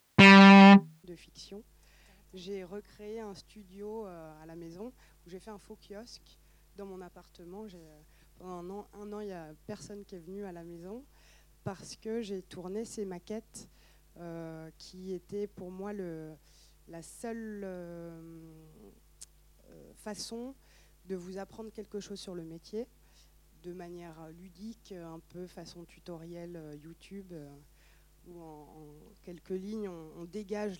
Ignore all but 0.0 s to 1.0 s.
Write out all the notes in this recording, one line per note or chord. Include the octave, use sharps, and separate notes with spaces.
G3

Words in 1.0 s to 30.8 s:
de fiction, j'ai recréé un studio euh, à la maison. Où j'ai fait un faux kiosque dans mon appartement. Pendant un an, un an, il n'y a personne qui est venu à la maison parce que j'ai tourné ces maquettes euh, qui était pour moi la seule euh, euh, façon de vous apprendre quelque chose sur le métier de manière ludique, un peu façon tutoriel YouTube, où en, quelques lignes on, dégage